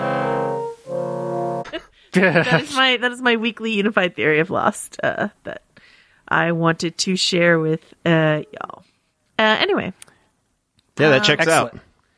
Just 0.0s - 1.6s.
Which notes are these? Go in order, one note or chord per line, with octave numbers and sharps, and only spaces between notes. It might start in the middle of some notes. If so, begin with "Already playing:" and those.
Already playing: C#3 E3 G#3 C4
A#4
C#3 F3 A#3 C5
F4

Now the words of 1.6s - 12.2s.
that is my that is my weekly unified theory of lost uh that i wanted to share with uh y'all uh anyway yeah, that checks Excellent. out.